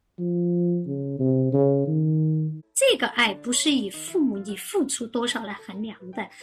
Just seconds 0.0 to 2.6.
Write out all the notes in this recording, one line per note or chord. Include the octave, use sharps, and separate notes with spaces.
F3
C#3
C3
C#3
D#3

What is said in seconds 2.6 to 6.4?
这个爱不是以父母你付出多少来衡量的，